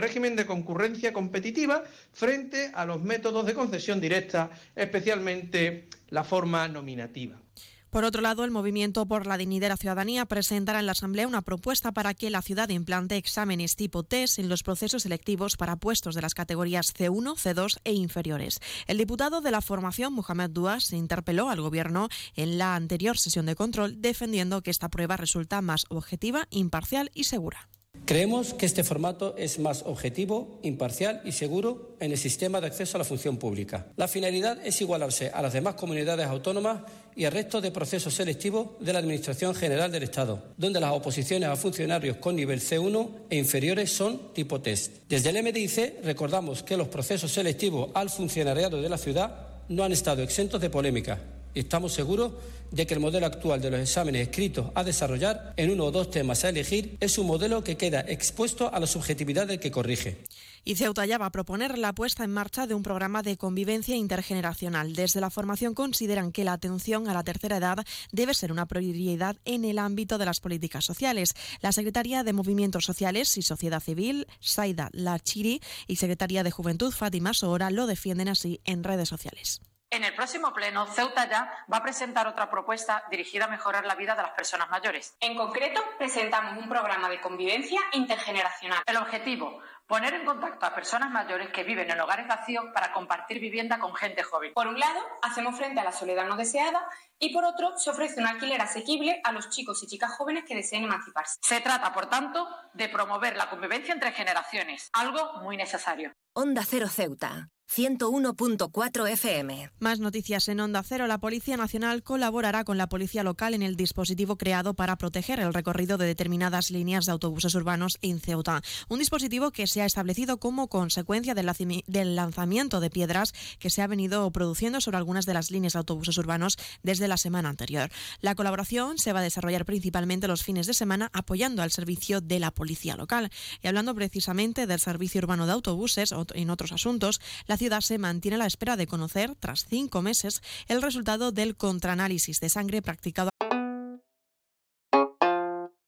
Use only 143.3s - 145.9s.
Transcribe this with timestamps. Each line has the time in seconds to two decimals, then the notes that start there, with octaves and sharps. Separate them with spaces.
143.41 A3
143.51 B3
144.93 C#3 C#4
145.22 F3 F4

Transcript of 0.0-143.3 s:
régimen de concurrencia competitiva frente a los métodos de concesión directa, especialmente la forma nominativa. Por otro lado, el Movimiento por la Dignidad de la Ciudadanía presentará en la Asamblea una propuesta para que la ciudad implante exámenes tipo test en los procesos selectivos para puestos de las categorías C1, C2 e inferiores. El diputado de la formación, Mohamed Duas, interpeló al Gobierno en la anterior sesión de control defendiendo que esta prueba resulta más objetiva, imparcial y segura. Creemos que este formato es más objetivo, imparcial y seguro en el sistema de acceso a la función pública. La finalidad es igualarse a las demás comunidades autónomas y al resto de procesos selectivos de la Administración General del Estado, donde las oposiciones a funcionarios con nivel C1 e inferiores son tipo test. Desde el MDIC recordamos que los procesos selectivos al funcionariado de la ciudad no han estado exentos de polémica y estamos seguros de que el modelo actual de los exámenes escritos a desarrollar en uno o dos temas a elegir es un modelo que queda expuesto a la subjetividad del que corrige. Y Ceuta ya va a proponer la puesta en marcha de un programa de convivencia intergeneracional. Desde la formación consideran que la atención a la tercera edad debe ser una prioridad en el ámbito de las políticas sociales. La Secretaría de Movimientos Sociales y Sociedad Civil, Saida Lachiri, y Secretaría de Juventud, Fátima Sohora, lo defienden así en redes sociales. En el próximo pleno, Ceuta ya va a presentar otra propuesta dirigida a mejorar la vida de las personas mayores. En concreto, presentamos un programa de convivencia intergeneracional. El objetivo, poner en contacto a personas mayores que viven en hogares vacíos para compartir vivienda con gente joven. Por un lado, hacemos frente a la soledad no deseada y por otro, se ofrece un alquiler asequible a los chicos y chicas jóvenes que deseen emanciparse. Se trata, por tanto, de promover la convivencia entre generaciones, algo muy necesario. Onda Cero Ceuta. 101.4 FM. Más noticias en Onda Cero. La Policía Nacional colaborará con la Policía Local en el dispositivo creado para proteger el recorrido de determinadas líneas de autobuses urbanos en Ceuta. Un dispositivo que se ha establecido como consecuencia del lanzamiento de piedras que se ha venido produciendo sobre algunas de las líneas de autobuses urbanos desde la semana anterior. La colaboración se va a desarrollar principalmente los fines de semana apoyando al servicio de la Policía Local. Y hablando precisamente del servicio urbano de autobuses en otros asuntos, la ciudad se mantiene a la espera de conocer, tras cinco meses, el resultado del contraanálisis de sangre practicado